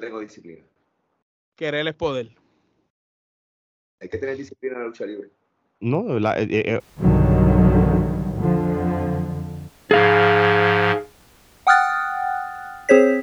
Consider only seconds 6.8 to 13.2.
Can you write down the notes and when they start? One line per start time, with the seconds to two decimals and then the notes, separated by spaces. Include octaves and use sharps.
7.00 B1 G2 D3 D#3 F#3
8.38 F2 D3 F3
9.91 G#2 F3 G#4 F5
11.67 F#5 G5 D#6 F6 F#6 A6
12.89 C4 G#4 C5 C#5 B6